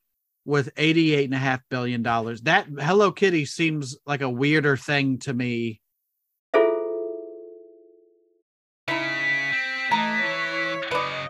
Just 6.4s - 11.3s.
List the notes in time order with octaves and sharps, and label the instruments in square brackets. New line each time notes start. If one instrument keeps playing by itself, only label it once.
[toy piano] E4 F4 G#4 A4 C5 E5
[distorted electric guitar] C#3 [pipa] D#4 E4 [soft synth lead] B6
[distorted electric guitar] C4
[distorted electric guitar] E3 [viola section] A3 D#5 A5 [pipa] A#5
[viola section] E4 C#5
[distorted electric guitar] C#3 F#3 [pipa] B4 D5 [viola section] D#5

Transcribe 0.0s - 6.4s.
with 88 and a half billion dollars. That Hello Kitty seems like a weirder thing to me